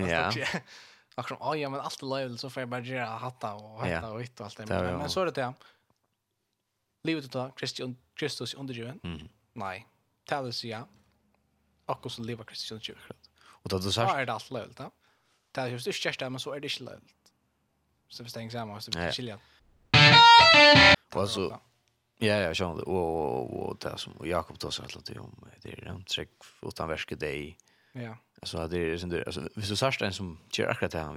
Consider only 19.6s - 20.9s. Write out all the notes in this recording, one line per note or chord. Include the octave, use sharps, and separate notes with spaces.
D3
A#4
E5
D4
G3 C#4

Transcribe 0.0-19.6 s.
Ja. Akkurat som, ja, men alt er løyvel, så får jeg bare gjøre hatta og hatta og hitt og alt det. Men, men så er det det. Livet ut av Kristus i undergiven. Mm. Nei, det er det sier. Akkurat som livet Kristus i undergiven. Og da du sier... Da er det alt løyvel, da. Det er jo ikke kjæreste, men så er det ikke løyvel. Så hvis det er en eksamen, så blir det skiljen.